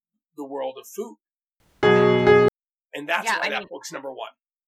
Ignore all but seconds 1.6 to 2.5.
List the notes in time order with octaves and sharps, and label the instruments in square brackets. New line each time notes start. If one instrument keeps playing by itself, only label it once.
[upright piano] B2 F#3 G#4
G#4